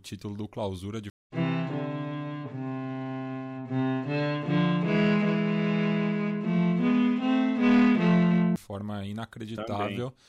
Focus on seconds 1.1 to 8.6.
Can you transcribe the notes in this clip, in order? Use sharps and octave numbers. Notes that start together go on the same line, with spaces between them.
C3 E3
D3
C3
C3
D3
D3 F3
E3 G#3
E3 G#3
F3 A3
G#3 B3
A3 C4
G#3 B3
F3 A3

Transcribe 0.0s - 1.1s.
título do clausura de